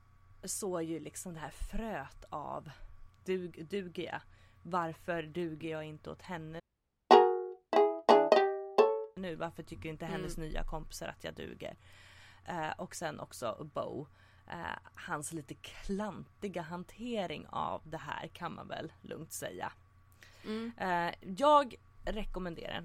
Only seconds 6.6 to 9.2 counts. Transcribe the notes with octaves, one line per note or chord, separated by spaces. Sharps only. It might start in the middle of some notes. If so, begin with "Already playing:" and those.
F#4 G#4 A#4
E4 G#4
E3 D4 G#4
G4 D#5
A4 C#5